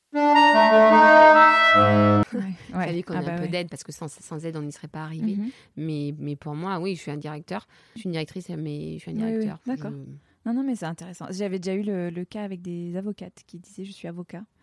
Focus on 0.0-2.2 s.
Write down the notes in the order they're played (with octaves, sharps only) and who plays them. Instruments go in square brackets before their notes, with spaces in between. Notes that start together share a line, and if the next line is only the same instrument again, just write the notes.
[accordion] D4
A#5
A3
A3
D#4
E5
G#2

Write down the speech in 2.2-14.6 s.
Ouais, Il a ouais. fallu qu'on Ah ait bah un peu ouais. d'aide parce que sans, sans aide, on n'y serait pas arrivé. Mhm. Mais, mais pour moi, oui, je suis un directeur. Je suis une directrice, mais je suis un Oui, oui, directeur. d'accord. Je- Non, non, mais c'est intéressant. J'avais déjà eu le, le cas avec des avocates qui disaient je suis avocat.